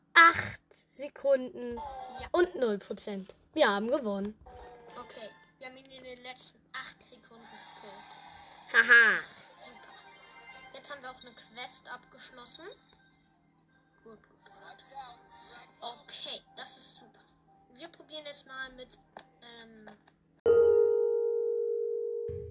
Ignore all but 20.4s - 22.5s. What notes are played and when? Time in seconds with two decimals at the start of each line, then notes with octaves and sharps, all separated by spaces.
20.46 G#4 A#4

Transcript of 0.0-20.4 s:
8 Sekunden Ja. und 0 Prozent. Wir haben gewonnen. Okay, wir haben ihn in den letzten 8 Sekunden gekillt. Haha. Super. Jetzt haben wir auch eine Quest abgeschlossen. Gut, gut, gut. Okay, das ist super. Wir probieren jetzt mal mit ähm,